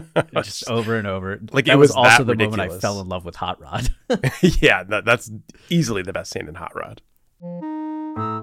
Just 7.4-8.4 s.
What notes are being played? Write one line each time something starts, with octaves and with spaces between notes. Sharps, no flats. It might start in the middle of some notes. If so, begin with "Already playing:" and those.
F3
D#4
A2 A#5 D#6 E6